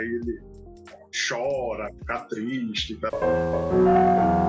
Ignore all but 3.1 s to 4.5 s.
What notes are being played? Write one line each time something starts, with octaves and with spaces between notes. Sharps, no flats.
C#5
E2 C5
C#5
B2 F#3
F5
F#5
F5
E2 F5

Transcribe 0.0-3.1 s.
ele chora, fica triste, tá